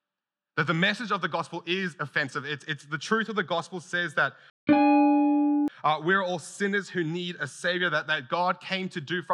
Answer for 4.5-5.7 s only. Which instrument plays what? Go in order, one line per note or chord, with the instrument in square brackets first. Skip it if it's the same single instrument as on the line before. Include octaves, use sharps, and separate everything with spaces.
[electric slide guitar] D4 G#5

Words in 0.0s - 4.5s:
That the message of the gospel is offensive. It's, it's the truth of the gospel says that